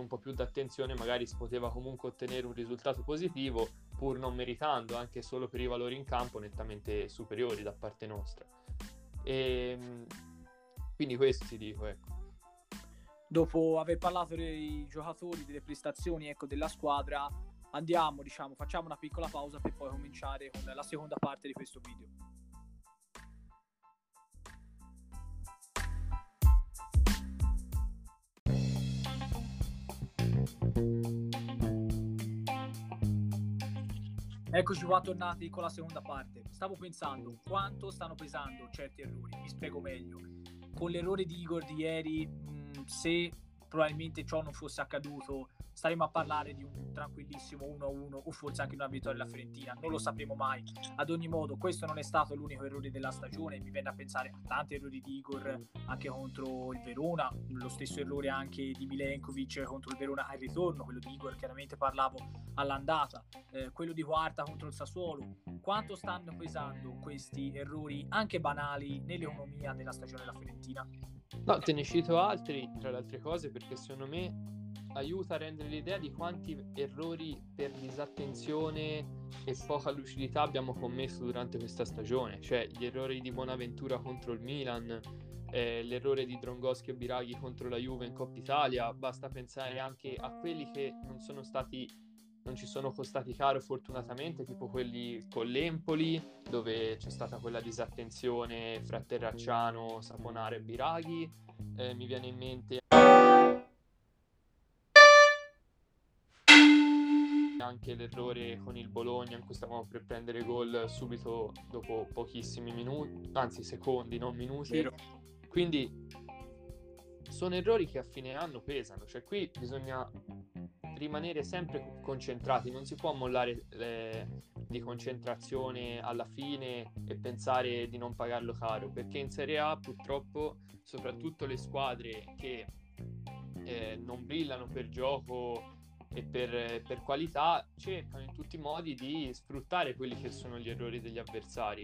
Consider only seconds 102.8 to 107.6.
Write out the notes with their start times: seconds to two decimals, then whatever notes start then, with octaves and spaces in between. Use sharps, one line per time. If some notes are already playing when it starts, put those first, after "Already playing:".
102.92 D#3 F3 B3 D4 G4 C#5
104.96 D5
106.48 D4